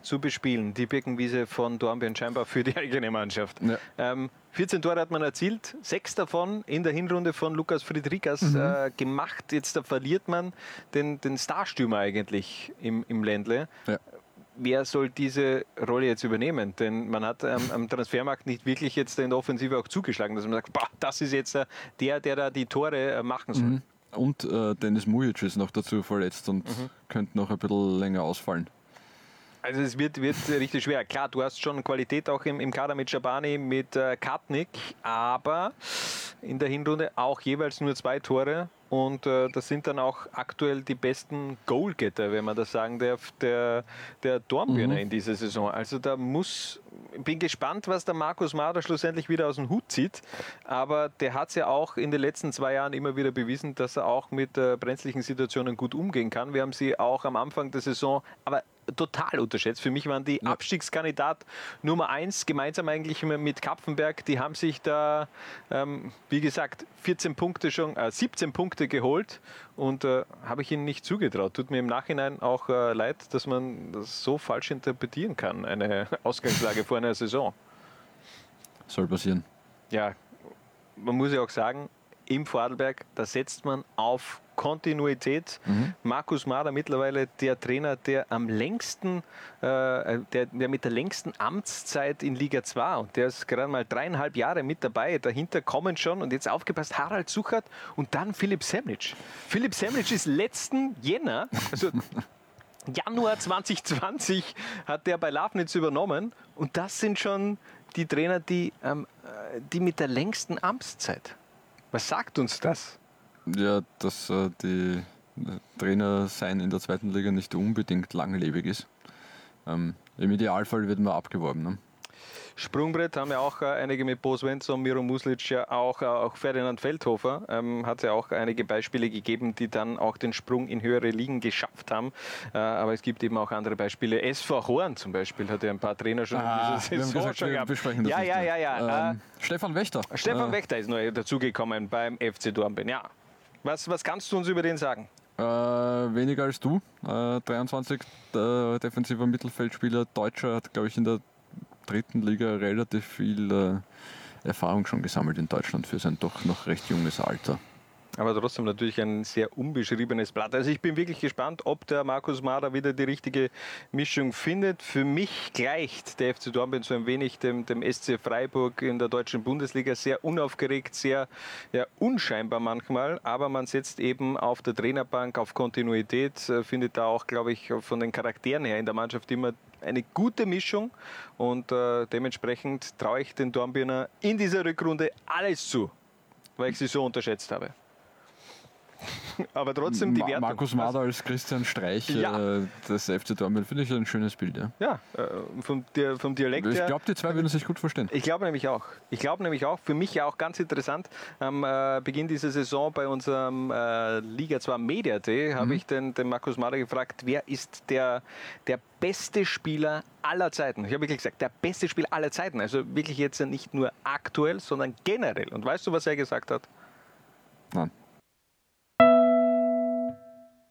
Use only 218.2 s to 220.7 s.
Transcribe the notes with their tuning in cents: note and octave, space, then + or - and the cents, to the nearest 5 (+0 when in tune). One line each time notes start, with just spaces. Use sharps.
B3 +0 E5 +15